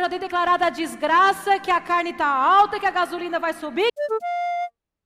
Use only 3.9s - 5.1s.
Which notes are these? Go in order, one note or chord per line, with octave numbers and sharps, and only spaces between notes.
D5
A4
F5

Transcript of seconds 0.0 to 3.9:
já tem declarado a desgraça, que a carne está alta, que a gasolina vai subir,